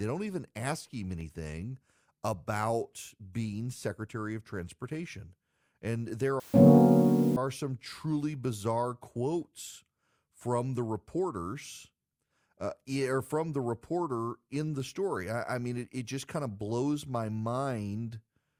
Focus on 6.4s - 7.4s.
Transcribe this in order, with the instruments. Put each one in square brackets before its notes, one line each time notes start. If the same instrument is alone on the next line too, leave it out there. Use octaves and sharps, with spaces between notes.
[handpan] D3 F#3 A#3 B3 C#4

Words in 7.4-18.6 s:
are some truly bizarre quotes from the reporters, uh, or from the reporter in the story. I, I mean, it, it just kind of blows my mind